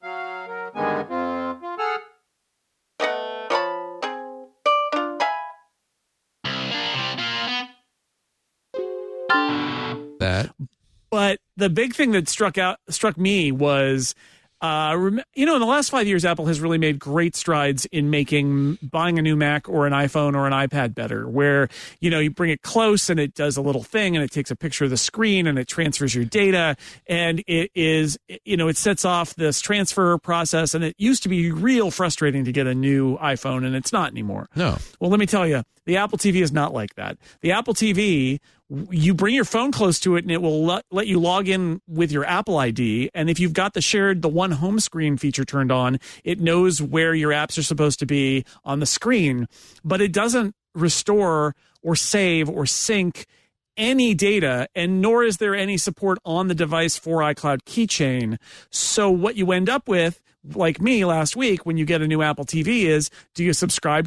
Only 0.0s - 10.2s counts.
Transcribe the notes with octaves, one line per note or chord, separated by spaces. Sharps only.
F#3 F5
F#3 A#4
G2 D3 D#3 G#3 B3 G#5
F2 C4 F4
F4
G#4 A4 F#5 E6 F6
A3 B3 D#5 F#5
F3 C#5 A5 B5
C4 G#4
D5
D4 F4
E5 F5 G#5 B5
C2
A#3 D4
C3 G3
A#3 F4
B3
F#4 G#4 C5
D4 G4 A4 A5 C6 F6 A6
B2 D3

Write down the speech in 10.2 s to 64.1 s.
that. But the big thing that struck out struck me was, uh, you know, in the last five years, Apple has really made great strides in making buying a new Mac or an iPhone or an iPad better. Where you know you bring it close and it does a little thing and it takes a picture of the screen and it transfers your data and it is you know it sets off this transfer process and it used to be real frustrating to get a new iPhone and it's not anymore. No. Well, let me tell you, the Apple TV is not like that. The Apple TV, you bring your phone close to it and it will let, let you log in with your Apple ID. And if you've got the shared, the one home screen feature turned on, it knows where your apps are supposed to be on the screen, but it doesn't restore or save or sync any data and nor is there any support on the device for iCloud keychain. So what you end up with like me last week when you get a new Apple TV is do you subscribe